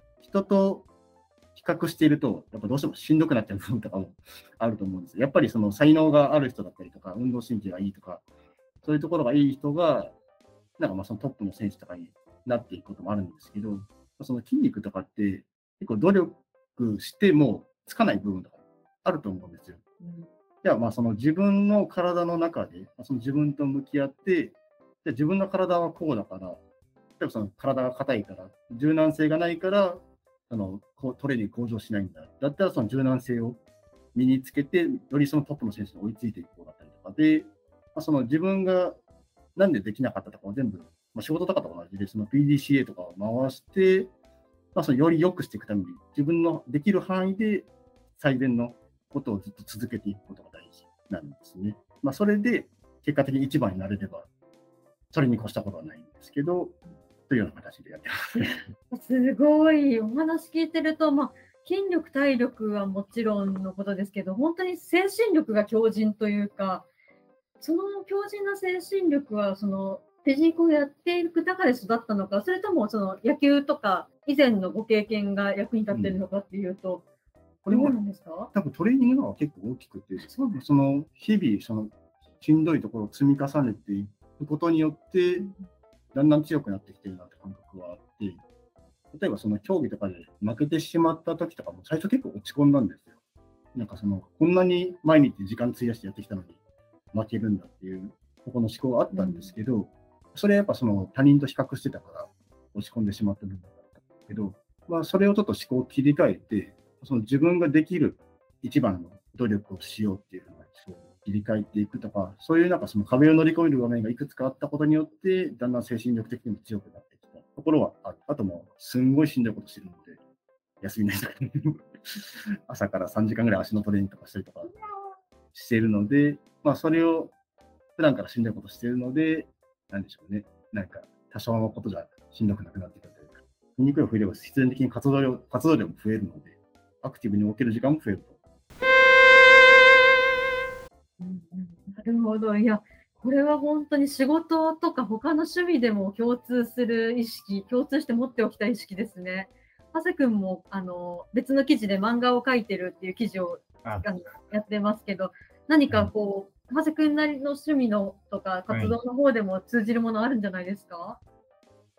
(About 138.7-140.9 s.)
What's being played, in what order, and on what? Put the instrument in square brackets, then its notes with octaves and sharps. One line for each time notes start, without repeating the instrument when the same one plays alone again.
[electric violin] B4 C5